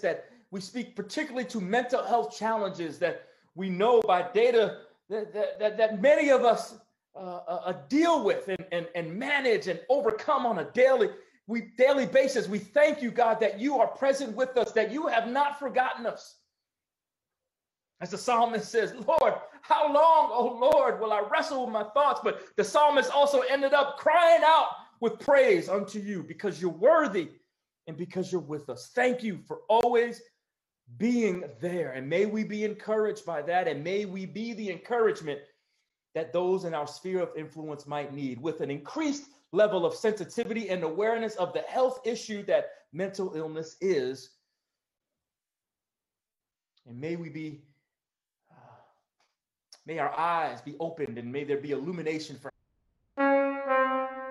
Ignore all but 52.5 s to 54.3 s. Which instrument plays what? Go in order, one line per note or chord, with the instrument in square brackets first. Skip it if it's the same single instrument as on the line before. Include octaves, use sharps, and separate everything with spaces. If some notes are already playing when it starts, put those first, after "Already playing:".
[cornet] C#4
C4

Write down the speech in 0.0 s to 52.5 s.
that we speak particularly to mental health challenges that we know by data that, that, that many of us uh, uh, uh, deal with and, and, and manage and overcome on a daily we daily basis. We thank you, God, that you are present with us, that you have not forgotten us. As the psalmist says, Lord, how long, oh Lord, will I wrestle with my thoughts? But the psalmist also ended up crying out with praise unto you because you're worthy and because you're with us. Thank you for always being there. And may we be encouraged by that. And may we be the encouragement that those in our sphere of influence might need with an increased level of sensitivity and awareness of the health issue that mental illness is. And may we be May our eyes be opened and may there be illumination for